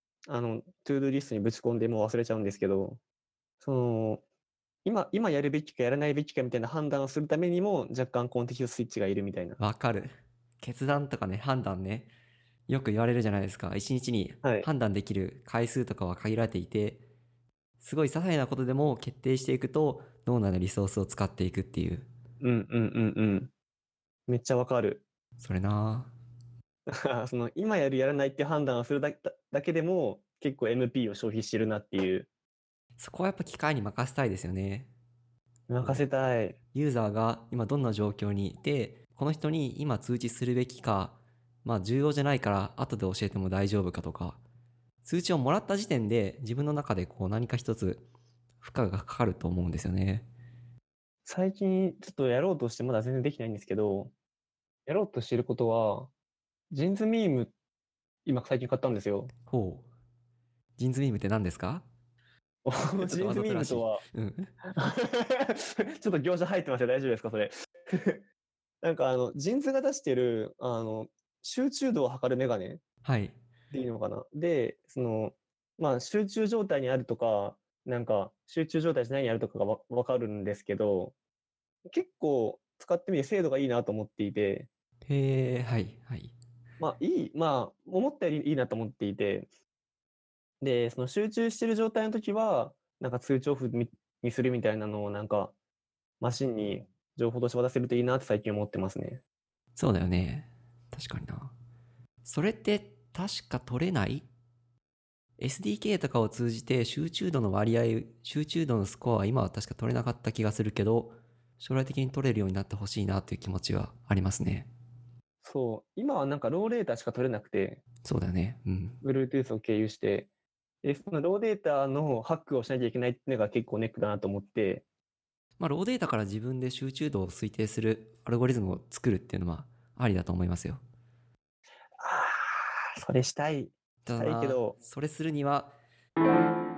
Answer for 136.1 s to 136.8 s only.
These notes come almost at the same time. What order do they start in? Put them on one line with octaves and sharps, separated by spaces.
E3 A3 C4 D3 F3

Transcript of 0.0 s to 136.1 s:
あの、 to-do リストにぶち込んでもう忘れちゃうんですけど、その、今、今やるべきかやらないべきかみたいな判断をするためにも若干 context switch がいるみたいな。わかる。決断とかね、判断ね。よく言われるじゃないですか。一日にはい判断できる回数とかは限られていて、すごい些細なことでも決定していくと、脳内のリソースを使っていくっていう。うんうんうんうん。めっちゃわかる。それなその今やるやらないって判断をするだ けでも結構 MP を消費してるなっていう。そこはやっぱ機械に任せたいですよね。任せたい。ユーザーが今どんな状況にいて、この人に今通知するべきか、まあ重要じゃないから後で教えても大丈夫かとか、通知をもらった時点で自分の中でこう何か一つ負荷がかかると思うんですよね。最近ちょっとやろうとしてまだ全然できないんですけど、やろうとしてることは、ジンズミーム、今最近買ったんですよ。ほう。ジンズミームって何ですか？ジンズミームとは、うん。ちょっと業者入ってますよ。大丈夫ですかそれ？なんかあの、ジンズが出してる、あの、集中度を測るメガネっはい。ていうのかな？で、その、まあ、集中状態にあるとか、なんか、集中状態じゃないにあるとかがわわかるんですけど、結構使ってみて精度がいいなと思っていて、へえ、はい、はい。まあ、いい、まあ、思ったよりいいなと思っていて、で、その集中してる状態の時は、なんか通知オフににするみたいなのをなんか、マシンに情報として渡せるといいなって最近思ってますね。そうだよね。確かにな。それって確か取れない ?SDK とかを通じて集中度の割合、集中度のスコアは今は確か取れなかった気がするけど、将来的に取れるようになってほしいなっていう気持ちはありますね。そう。今はなんかローデータしか取れなくて、そうだよね。うん。Bluetooth を経由して、で、そのローデータのハックをしなきゃいけないっていうのが結構ネックだなと思って、まあ、ローデータから自分で集中度を推定するアルゴリズムを作るっていうのはありだと思いますよ。ああ、それしたい。したいけどそれするには、